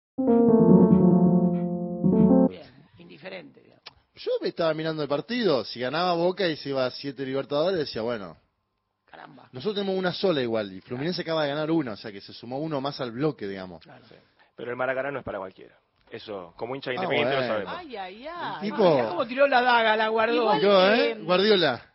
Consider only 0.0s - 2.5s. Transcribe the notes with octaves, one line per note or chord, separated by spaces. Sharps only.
C4
A#3
A#3
A3
F3
F#3
A3
F#3
F3
F3
F3
F#3
A3
F#3
C4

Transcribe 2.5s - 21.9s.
Bien, indiferente. digamos. Yo me estaba mirando el partido. Si ganaba Boca y se iba a siete Libertadores, decía, bueno, Caramba. nosotros tenemos una sola igual. Y Fluminense acaba de ganar una, o sea que se sumó uno más al bloque, digamos. Claro. Pero el Maracaná no es para cualquiera. Eso, como hincha Ah, independiente lo bueno. sabemos. Ay, ay, ay. El tipo- Mirá cómo tiró la daga, la guardó. Igual- Yo, ¿eh? eh, Guardiola.